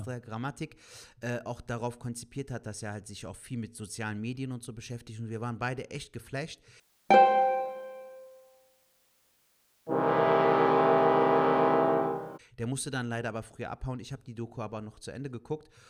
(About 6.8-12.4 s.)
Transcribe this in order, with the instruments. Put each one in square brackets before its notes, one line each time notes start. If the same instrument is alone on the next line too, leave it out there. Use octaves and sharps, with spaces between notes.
[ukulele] C5 G5
[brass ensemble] C2 A2 C3 D#3 E3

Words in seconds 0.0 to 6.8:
Instagrammatik, äh, auch darauf konzipiert hat, dass er halt sich auch viel mit sozialen Medien und so beschäftigt. Und wir waren beide echt geflasht.